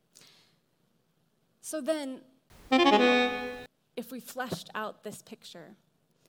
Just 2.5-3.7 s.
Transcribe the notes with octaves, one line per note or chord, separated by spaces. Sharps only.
C4
F4
C#4
G#3
B3